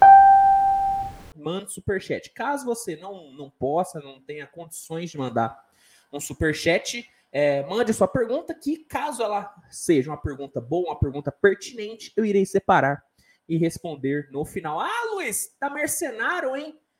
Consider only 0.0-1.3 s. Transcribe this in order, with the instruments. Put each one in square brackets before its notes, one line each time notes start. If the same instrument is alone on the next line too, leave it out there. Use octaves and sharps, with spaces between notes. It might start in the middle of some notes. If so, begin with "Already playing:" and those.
[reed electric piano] G5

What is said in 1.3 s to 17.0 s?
mande super chat. Caso você não, não possa, não tenha condições de mandar um super chat, é, mande a sua pergunta, que caso ela seja uma pergunta boa, uma pergunta pertinente, eu irei separar e responder no final. Ah, Luiz, tá mercenário, hein?